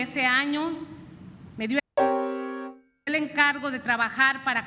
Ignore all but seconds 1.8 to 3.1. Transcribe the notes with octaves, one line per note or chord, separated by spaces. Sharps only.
C4 G4 A#4 C#5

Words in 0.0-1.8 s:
ese año me dio